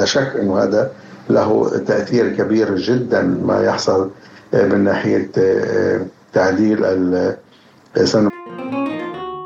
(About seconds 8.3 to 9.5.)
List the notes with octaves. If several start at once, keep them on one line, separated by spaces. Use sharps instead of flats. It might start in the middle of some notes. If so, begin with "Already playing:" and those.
Already playing: F4
F3 A#3
C4
A#2 C#4
D#4
F3 A#3
F4
D#2 F#4